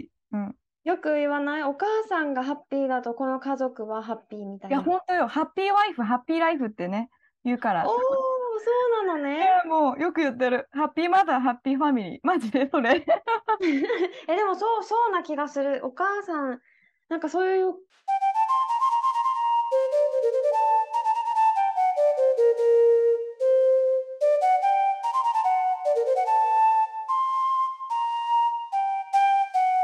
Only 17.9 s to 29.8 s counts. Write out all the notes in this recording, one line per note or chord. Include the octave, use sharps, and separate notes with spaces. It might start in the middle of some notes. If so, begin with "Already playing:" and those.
G5
G5
A5
C6
A#5
C6
A#5
C6
A#5
C6
A#5
C5
D5
C5
A#4
C5
D5
A5
A#5
A5
A#5
A#5
A5
G5
F#5
D5
C5
A#4
A#4
C5
D5
F#5
G5
A#5
C6
A#5
A5
F#5
D5
A#4
C5
F#5
A5
C6
A#5
G5
G5
F#5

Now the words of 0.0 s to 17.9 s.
うん。よく言わない？お母さんがハッピーだとこの家族はハッピーみたいいや、な。本当よ。ハッピーワイフ、ハッピーライフってね、言うから。おー、そうなのいね。やもうよく言ってる。ハッピーマザー、ハッピーファミリー。マジでそれ。え、でもそう、そうな気がする。お母さん、なんかそういう